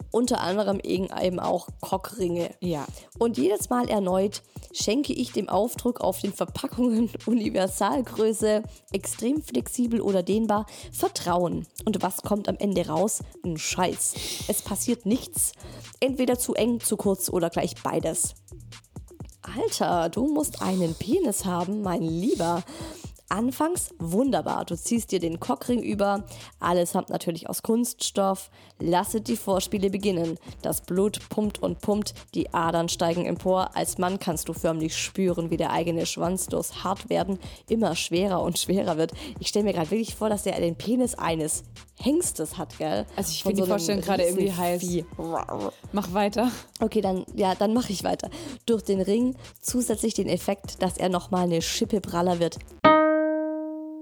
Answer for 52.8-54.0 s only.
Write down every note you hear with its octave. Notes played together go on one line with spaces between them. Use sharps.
D#4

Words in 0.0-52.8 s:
unter anderem eben auch Cockringe. Ja. Und jedes Mal erneut schenke ich dem Aufdruck auf den Verpackungen Universalgröße, extrem flexibel oder dehnbar, Vertrauen. Und was kommt am Ende raus? Ein Scheiß. Es passiert nichts. Entweder zu eng, zu kurz oder gleich beides. Alter, du musst einen Penis haben, mein Lieber. Anfangs wunderbar. Du ziehst dir den Cockring über. Allesamt natürlich aus Kunststoff. Lasset die Vorspiele beginnen. Das Blut pumpt und pumpt. Die Adern steigen empor. Als Mann kannst du förmlich spüren, wie der eigene Schwanz durchs Hartwerden immer schwerer und schwerer wird. Ich stelle mir gerade wirklich vor, dass der den Penis eines Hengstes hat, gell? Also ich finde die einem Vorstellung gerade irgendwie heiß. Riesenvieh. Mach weiter. Okay, dann ja, dann mache ich weiter. Durch den Ring zusätzlich den Effekt, dass er nochmal eine Schippe praller wird.